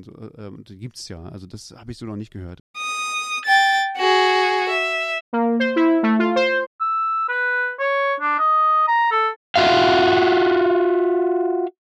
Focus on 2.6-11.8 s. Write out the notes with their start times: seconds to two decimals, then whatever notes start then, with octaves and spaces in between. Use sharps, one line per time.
2.78 D#6
3.45 G5 A6
3.97 F#4 G#4
4.69 E5
5.33 A#3
5.60 C5
5.76 E4
6.03 A3
6.19 F4
6.36 C5
6.81 E6
7.29 B4
7.79 C#5
8.20 D4
8.39 D#5
8.88 A#5
9.12 A4
9.56 F4 F#4 E5 F5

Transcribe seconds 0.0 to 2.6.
So, äh, und die gibt's ja. Also das habe ich so noch nicht gehört.